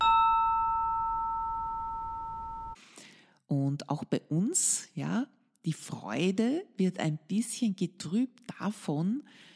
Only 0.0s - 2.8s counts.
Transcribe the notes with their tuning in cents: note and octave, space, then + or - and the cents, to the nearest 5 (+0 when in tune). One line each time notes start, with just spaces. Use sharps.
A#5 -45 E6 +0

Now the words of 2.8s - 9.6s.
Und auch bei uns, ja, die Freude wird ein bisschen getrübt davon,